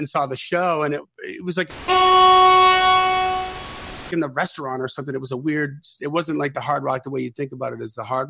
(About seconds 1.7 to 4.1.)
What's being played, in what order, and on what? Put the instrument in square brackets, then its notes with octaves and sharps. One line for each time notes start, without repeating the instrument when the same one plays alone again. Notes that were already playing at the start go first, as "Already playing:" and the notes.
[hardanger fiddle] F#4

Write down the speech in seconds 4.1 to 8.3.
in the restaurant or something. It was a weird. It wasn't like the Hard Rock the way you think about it as the Hard